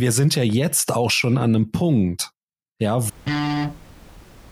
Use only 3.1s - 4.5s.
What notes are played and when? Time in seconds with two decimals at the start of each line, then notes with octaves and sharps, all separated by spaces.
3.27 D3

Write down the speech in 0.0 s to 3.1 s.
wir sind ja jetzt auch schon an einem Punkt, ja,